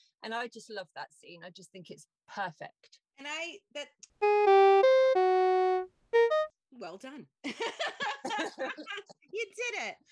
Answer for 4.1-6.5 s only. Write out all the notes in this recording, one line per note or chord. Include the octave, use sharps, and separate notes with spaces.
G#4
G4
C5
F#4
A#4
D#5